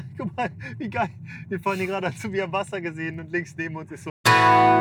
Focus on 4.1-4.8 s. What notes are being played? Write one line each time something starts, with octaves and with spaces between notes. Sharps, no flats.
A2 E3 B3 F#4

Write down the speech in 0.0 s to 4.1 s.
Guck mal, wie geil. Wir fahren hier gerade dazu, wir haben Wasser gesehen und links neben uns ist so